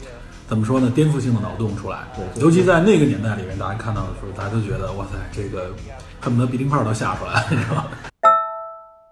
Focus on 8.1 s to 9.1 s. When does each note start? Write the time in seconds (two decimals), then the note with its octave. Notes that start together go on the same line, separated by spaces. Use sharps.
8.23 E5 A5 E6